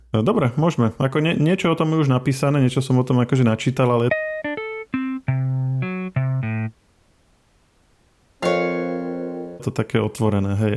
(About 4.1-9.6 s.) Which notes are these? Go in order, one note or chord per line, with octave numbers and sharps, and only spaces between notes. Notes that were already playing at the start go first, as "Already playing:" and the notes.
D#5
D4
A4
C4
C3
F#3
C3
A2
F2 C4 F4 A#4 C#5 F5